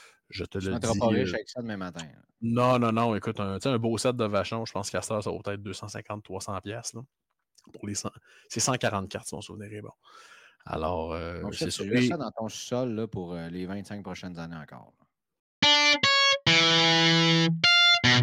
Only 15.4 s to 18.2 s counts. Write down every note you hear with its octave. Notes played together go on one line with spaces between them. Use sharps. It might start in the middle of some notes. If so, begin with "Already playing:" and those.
D4
C#5
E3
F5
B2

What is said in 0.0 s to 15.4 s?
je te le dis. pas riche avec ça demain matin. Non, non, non. Écoute, un, un beau set de vachon, je pense qu'à ça, ça vaut peut-être 250-300 pièces. Pour les c'est 140 cartes, si mon souvenir est bon. Alors, c'est tu ça dans ton sol pour les 25 prochaines années encore.